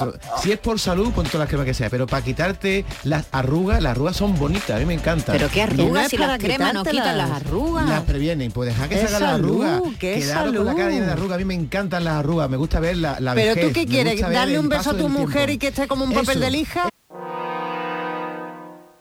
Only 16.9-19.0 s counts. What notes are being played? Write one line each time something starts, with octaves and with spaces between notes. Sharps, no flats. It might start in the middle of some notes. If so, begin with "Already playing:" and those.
D#3 F3 B3 D#4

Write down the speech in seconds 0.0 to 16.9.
argumento. Si es por salud, pon todas las cremas que sea. Pero para quitarte las arrugas, las arrugas son bonitas, a mí me encantan. Pero qué no arrugas es si las cremas no quitan las arrugas. Las previenen, pues dejar que hagan las arrugas. que con la cara llena de arrugas. A mí me encantan las arrugas, me gusta ver la, la Pero vejez, tú qué quieres, darle un beso a tu mujer tiempo. y que esté como un papel Eso, de lija.